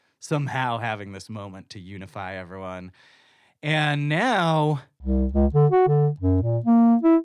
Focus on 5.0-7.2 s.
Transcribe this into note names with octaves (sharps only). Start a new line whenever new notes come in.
C2
C#2
D3
F#4
D3
F#2
A#2
A#3
E4